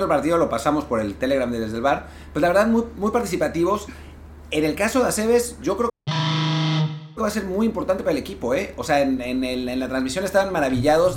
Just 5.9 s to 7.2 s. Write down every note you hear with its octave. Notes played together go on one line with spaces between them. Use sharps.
D#3 B4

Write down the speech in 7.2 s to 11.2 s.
que va a ser muy importante para el equipo, ¿eh? O sea, en, la transmisión estaban maravillados